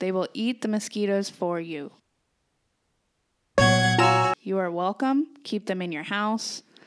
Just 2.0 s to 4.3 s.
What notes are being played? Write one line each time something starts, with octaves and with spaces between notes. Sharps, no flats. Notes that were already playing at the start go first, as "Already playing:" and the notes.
A#2 F#3 B3 C#5 F#5 G#6
F4 F#4 C#5 G#5 A#5 E6 E7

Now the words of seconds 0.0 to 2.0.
They will eat the mosquitoes for you.